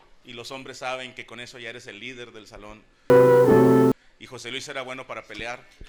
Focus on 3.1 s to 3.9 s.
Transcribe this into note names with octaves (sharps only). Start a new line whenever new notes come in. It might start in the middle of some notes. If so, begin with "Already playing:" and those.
Already playing: C3 F#3 C4 F#4 B4
C3 F#3 A3 A4